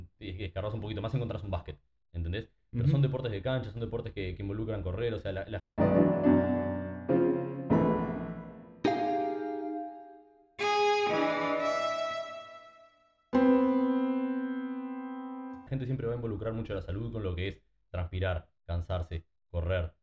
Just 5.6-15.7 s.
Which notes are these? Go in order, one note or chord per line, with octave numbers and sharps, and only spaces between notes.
B1 G#2 D#3 B4 D5 D#5
E3 F#3 D4
F#2 B2 D4
C#3 F3 C4 F4
A#1 E3 A3 B3 B5
D#4 G4 G#4 F5
G#4
E3 D4 D#5
E5
B3 C4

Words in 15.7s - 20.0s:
gente siempre va a involucrar mucho la salud con lo que es transpirar, cansarse, correr,